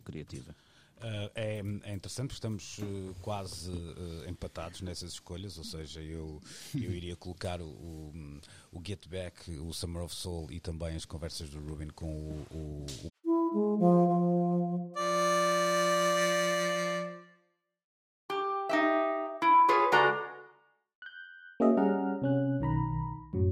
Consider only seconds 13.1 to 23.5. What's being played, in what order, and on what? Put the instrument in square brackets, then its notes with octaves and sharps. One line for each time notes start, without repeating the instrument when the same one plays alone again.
[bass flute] E4
G#3
F3
F3
[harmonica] F3 D5
[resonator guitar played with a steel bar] G4
D#4 G4 E5
E4
F4 G#4 B4 C#5
C#3 G#3 F#4 A4 D5 A#5
[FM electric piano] F#6 G6
A#3 C#4 F#4 G#4 D#5 E5
G3 C#4 G#4 F#5 A#5 F6
C3 C#4 F#6
B1 D#3 A#5 B5
F#2 A2 F#3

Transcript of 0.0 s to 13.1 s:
criativa. Uh, é, é, interessante porque estamos uh, quase uh, empatados nessas escolhas, ou seja, eu, eu iria colocar o, o, o, Get Back, o Summer of Soul e também as conversas do Rubin com o, o,